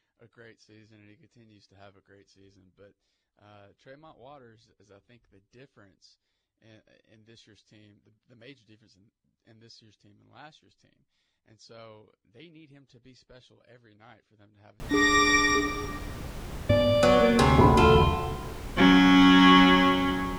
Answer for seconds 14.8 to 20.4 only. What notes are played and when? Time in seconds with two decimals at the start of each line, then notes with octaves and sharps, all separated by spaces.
14.91 D4 G#4 D6 A#6
16.69 G#2 B3 D5
17.03 F#3 B3
17.21 A#3
17.39 D2 C3 G#4
17.58 G#1 D2 A#2 D3 B5
17.77 E1 C2 F4 A4
18.77 F#3 C#4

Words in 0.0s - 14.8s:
a great season, and he continues to have a great season. But uh, Tremont Waters is, I think, the difference in, in this year's team, the, the major difference in, in this year's team and last year's team. And so they need him to be special every night for them to have a